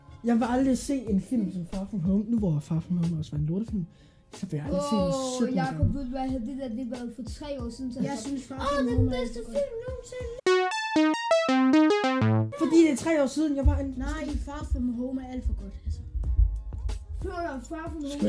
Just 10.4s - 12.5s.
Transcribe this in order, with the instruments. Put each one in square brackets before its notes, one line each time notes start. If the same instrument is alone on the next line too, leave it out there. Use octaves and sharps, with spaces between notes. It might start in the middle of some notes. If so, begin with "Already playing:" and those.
[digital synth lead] F#4
A5
D#4
A#5
E5
C4
D#4
G#4
C4
A2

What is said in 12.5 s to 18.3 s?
Fordi det er tre år siden, jeg var en... Nej, Far From Home er alt for godt, altså. Før der Far From Så skulle jeg i Home.